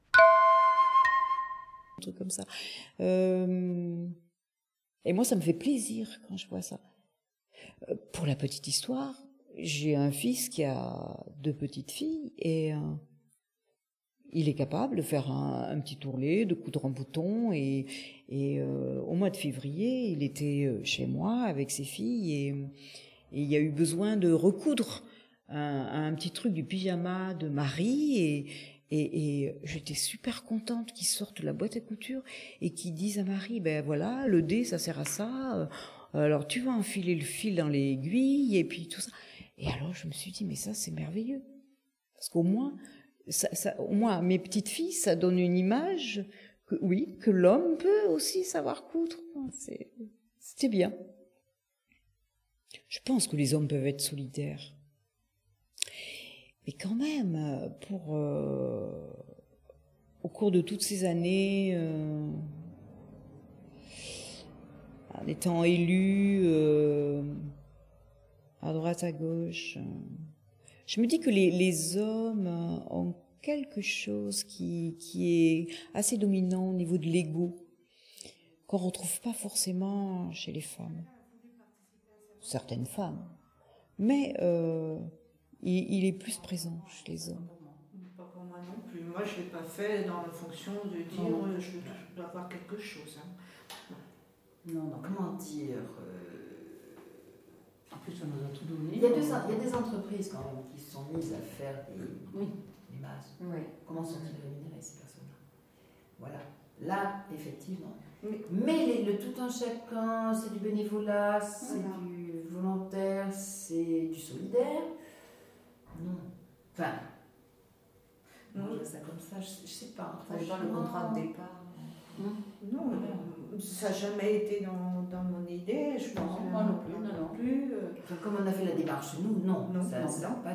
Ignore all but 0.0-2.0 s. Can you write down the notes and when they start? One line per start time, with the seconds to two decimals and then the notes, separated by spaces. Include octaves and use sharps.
0.14 E5 C6 F#6
1.05 A#6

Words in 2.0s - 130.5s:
truc comme ça. Euh, et moi, ça me fait plaisir quand je vois ça. Pour la petite histoire, j'ai un fils qui a deux petites filles et il est capable de faire un, petit tourlet, de coudre un bouton et, et euh, au mois de février, il était chez moi avec ses filles et, et il y a eu besoin de recoudre un, un, petit truc du pyjama de Marie et, et, et j'étais super contente qu'ils sortent la boîte à couture et qu'ils disent à Marie, ben voilà, le dé, ça sert à ça. Euh, alors tu vas enfiler le fil dans l'aiguille et puis tout ça. Et alors je me suis dit, mais ça c'est merveilleux. Parce qu'au moins, moins mes petites filles, ça donne une image que l'homme peut aussi savoir coudre. C'était bien. Je pense que les hommes peuvent être solidaires. Mais quand même, pour euh, au cours de toutes ces années, euh, en étant élu euh, à droite à gauche, je me dis que les, les hommes ont quelque chose qui, qui est assez dominant au niveau de l'ego, qu'on retrouve pas forcément chez les femmes. Certaines femmes. Mais euh, il, il, est plus présent chez les hommes. Pas pour moi non plus. Moi, je l'ai pas fait dans la fonction de dire non. euh, je dois avoir quelque chose. Hein. Non, non. Comment dire euh... En plus, on nous a tout donné. Il y, a deux, il y a des entreprises quand même qui sont mises à faire des, oui. des masques. Oui. Comment sont-ils rémunérés ces personnes-là? Voilà. Là, effectivement. Mais, Mais les, le tout un chacun, c'est du bénévolat, c'est voilà. du volontaire, c'est du solidaire. Non. Enfin. Non, je vois ça comme ça, je, je sais pas. Ça dépend le contrat de départ. Non, non, ça n'a jamais été dans, dans, mon idée. Je pense non, moi non plus, non, non. plus. Euh... Enfin, comme on a fait la démarche, nous, non. Non, ça non, n'a pas